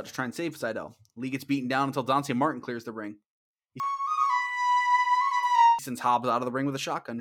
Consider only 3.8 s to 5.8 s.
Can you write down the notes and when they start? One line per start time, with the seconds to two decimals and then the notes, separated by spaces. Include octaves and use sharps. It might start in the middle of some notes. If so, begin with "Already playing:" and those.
Already playing: C#6
4.07 D#6
4.18 C#6
4.30 B5
5.21 C#6
5.31 B5
5.44 B5
5.55 A#5